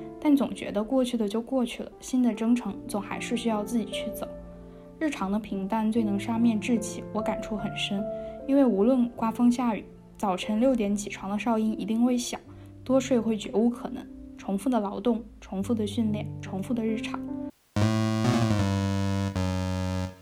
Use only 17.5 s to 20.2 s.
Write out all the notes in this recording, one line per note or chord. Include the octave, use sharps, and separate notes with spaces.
G#2
A2
B2
A#2
A2
G#2
G2
F#2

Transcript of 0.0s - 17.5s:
但总觉得过去的就过去了，新的征程总还是需要自己去走。日常的平淡最能杀灭志气，我感触很深，因为无论刮风下雨。早晨六点起床的哨音一定会响，多睡会绝无可能。重复的劳动，重复的训练，重复的日常，